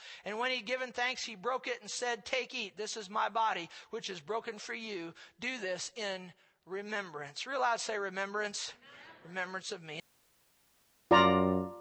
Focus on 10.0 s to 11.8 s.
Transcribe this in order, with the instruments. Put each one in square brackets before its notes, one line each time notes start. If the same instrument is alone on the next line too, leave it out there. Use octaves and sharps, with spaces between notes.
[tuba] F#2 [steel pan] F4 D5 A#5